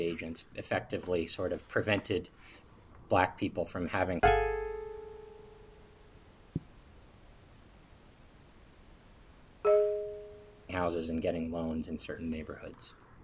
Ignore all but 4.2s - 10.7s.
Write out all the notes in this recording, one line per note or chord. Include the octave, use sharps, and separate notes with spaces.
G1 G#4 A4 F5 F#5 G#5
G#4 D#5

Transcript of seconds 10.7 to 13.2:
houses and getting loans in certain neighborhoods,